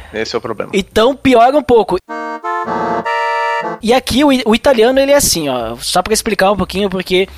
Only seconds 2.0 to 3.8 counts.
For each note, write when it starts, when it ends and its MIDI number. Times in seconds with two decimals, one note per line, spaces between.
2.09 2.36 58
2.09 2.36 63
2.44 2.63 65
2.44 2.63 69
2.66 2.99 40
2.66 2.99 46
2.66 2.99 53
2.66 2.99 54
2.66 2.99 57
2.66 2.99 58
3.05 3.60 70
3.05 3.60 74
3.05 3.60 76
3.05 3.60 82
3.62 3.74 52
3.62 3.74 53
3.62 3.74 57